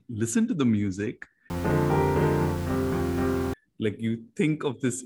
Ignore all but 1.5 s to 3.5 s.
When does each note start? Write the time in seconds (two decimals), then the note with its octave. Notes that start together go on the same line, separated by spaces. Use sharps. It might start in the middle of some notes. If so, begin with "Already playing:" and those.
Already playing: F2
1.64 D3 F3 G#3
1.90 F2 G4 A#4
2.15 D3 F3 G#3
2.41 F2
2.66 C3 G3
2.92 F2
3.18 C3 G3